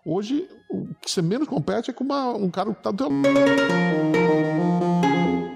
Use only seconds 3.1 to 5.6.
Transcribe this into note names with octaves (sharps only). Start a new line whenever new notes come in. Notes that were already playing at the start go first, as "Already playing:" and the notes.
Already playing: C#3
C#5
C#5
A#4
A#4
F3 A#4
D#3
F3 A#4
D#3
D#3
F3
F3
C#3 G#4
F3
F2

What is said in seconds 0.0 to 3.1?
Hoje, o que você menos compete é com uma, um cara que está do teu